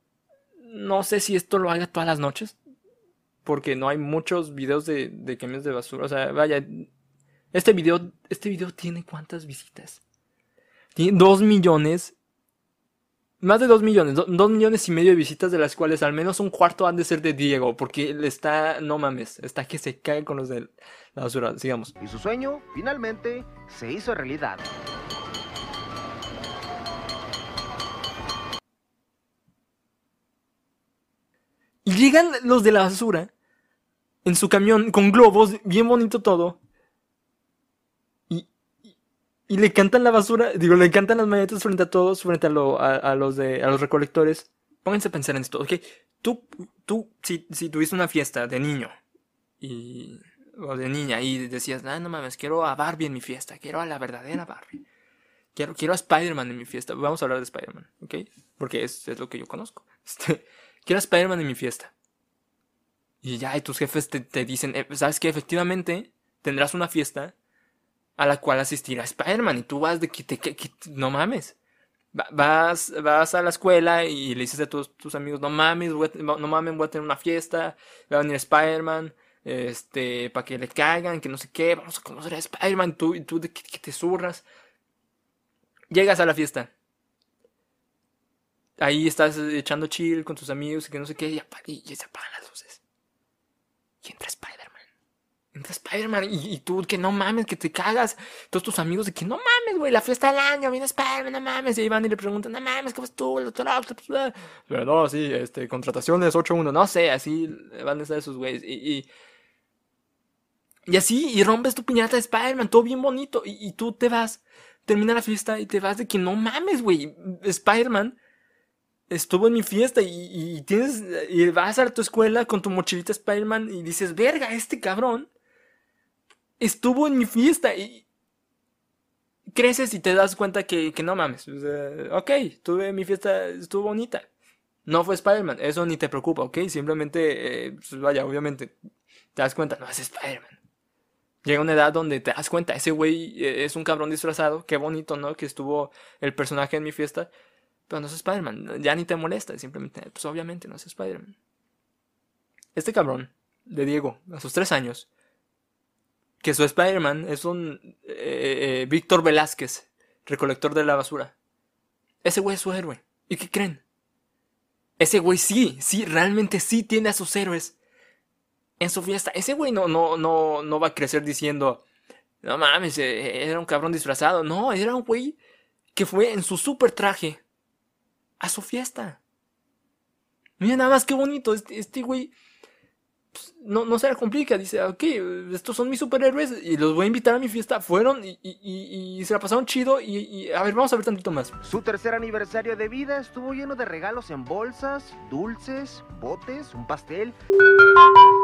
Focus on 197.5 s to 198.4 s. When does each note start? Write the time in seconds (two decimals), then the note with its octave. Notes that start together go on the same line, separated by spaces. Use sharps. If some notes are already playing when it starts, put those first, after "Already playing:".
Already playing: G4
197.60 F#6
197.79 F6
197.96 C6
198.16 B5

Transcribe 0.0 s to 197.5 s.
No sé si esto lo haga todas las noches. Porque no hay muchos videos de, de camiones de basura. O sea, vaya. Este video, este video tiene cuántas visitas? Tiene 2 millones. Más de 2 millones. 2 millones y medio de visitas, de las cuales al menos un cuarto han de ser de Diego. Porque él está, no mames, está que se cae con los de la basura. Sigamos. y su sueño finalmente se hizo realidad. Y llegan los de la basura en su camión con globos, bien bonito todo. Y, le cantan la basura, digo, le cantan las mañanitas frente a todos, frente a, lo- a, los de a los recolectores. Pónganse a pensar en esto, ok. Tú, tú, si, si tuviste una fiesta de niño y o de niña y decías, ah, no mames, quiero a Barbie en mi fiesta, quiero a la verdadera Barbie. Quiero, quiero a Spider-Man en mi fiesta. Vamos a hablar de Spider-Man, ¿ok? Porque es, es lo que yo conozco. Este, quiero a Spider-Man en mi fiesta. Y ya, y tus jefes te, te dicen, eh, ¿sabes qué? Efectivamente, tendrás una fiesta a la cual asistirá Spider-Man. Y tú vas de que te... que- no mames. Va- Vas, vas a la escuela y le dices a todos tus amigos, no mames, voy a- no mames, voy a tener una fiesta, va a venir Spider-Man, este, para que le caigan, que no sé qué, vamos a conocer a Spider-Man, tú, y tú de que, te zurras. Llegas a la fiesta. Ahí estás echando chill con tus amigos y que no sé qué, y se apagan las luces. Y entra Spider-Man. Spider-Man y, tú que no mames, que te cagas. Todos tus amigos de que no mames, güey, la fiesta del año, viene Spider-Man, no mames. Y ahí van y le preguntan, no mames, ¿cómo estuvo el Octopus? Pero no, sí, este, contrataciones 8-1, no sé, así van a estar esos güeyes. Y, y, así, y rompes tu piñata de Spider-Man, todo bien bonito. Y, y tú te vas, termina la fiesta y te vas de que no mames, güey, Spider-Man estuvo en mi fiesta y, y tienes y vas a tu escuela con tu mochilita Spider-Man y dices, verga, este cabrón estuvo en mi fiesta y creces y te das cuenta que, que no mames. O ok, tuve mi fiesta, estuvo bonita. No fue Spider-Man, eso ni te preocupa, ok. Simplemente, eh, pues vaya, obviamente, te das cuenta, no es Spider-Man. Llega una edad donde te das cuenta, ese güey eh, es un cabrón disfrazado, qué bonito, ¿no? Que estuvo el personaje en mi fiesta. Pero no es Spider-Man, ya ni te molesta, simplemente, pues obviamente no es Spider-Man. Este cabrón, de Diego, a sus tres años, que su Spider-Man es un eh, eh, Víctor Velázquez, recolector de la basura. Ese güey es su héroe. ¿Y qué creen? Ese güey sí, sí, realmente sí tiene a sus héroes en su fiesta. Ese güey no, no, no, no va a crecer diciendo, no mames, eh, era un cabrón disfrazado. No, era un güey que fue en su super traje a su fiesta. Mira nada más qué bonito. Este, este güey pues, no, no se la complica. Dice, ok, estos son mis superhéroes y los voy a invitar a mi fiesta. Fueron y, y- y- y se la pasaron chido. Y, a ver, vamos a ver tantito más. Su tercer aniversario de vida estuvo lleno de regalos en bolsas, dulces, botes, un pastel